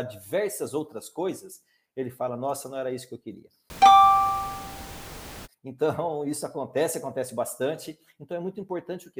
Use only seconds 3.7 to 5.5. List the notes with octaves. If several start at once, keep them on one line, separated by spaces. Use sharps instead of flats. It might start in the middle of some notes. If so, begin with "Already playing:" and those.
G5 D6